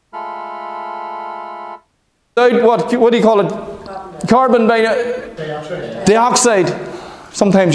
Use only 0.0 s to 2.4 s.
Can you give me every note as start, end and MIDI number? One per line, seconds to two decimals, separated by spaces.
0.13 1.74 56
0.13 1.74 57
0.13 1.74 65
0.13 1.74 69
0.13 1.74 83
0.13 1.74 89